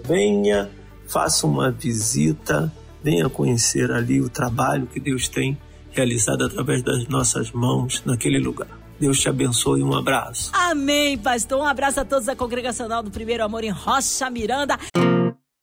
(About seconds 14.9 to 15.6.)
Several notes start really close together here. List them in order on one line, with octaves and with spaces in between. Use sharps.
F3 C3 A#3